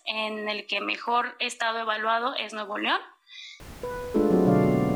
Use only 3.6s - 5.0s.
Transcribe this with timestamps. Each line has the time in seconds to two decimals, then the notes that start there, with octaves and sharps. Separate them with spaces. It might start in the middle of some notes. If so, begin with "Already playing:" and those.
3.83 B4
4.14 G#3 A3 D4 F4 A4
4.31 F#3 C4 F4 F#4
4.45 B2 D3 F#3 D4 D5 F5
4.63 B3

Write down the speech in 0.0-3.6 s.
en el que mejor estado evaluado es Nuevo León.